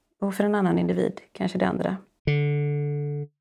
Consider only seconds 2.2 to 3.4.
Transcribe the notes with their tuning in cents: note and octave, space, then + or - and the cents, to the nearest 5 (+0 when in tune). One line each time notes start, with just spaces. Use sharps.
D3 -10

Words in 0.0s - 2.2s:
och för en annan individ kanske det andra.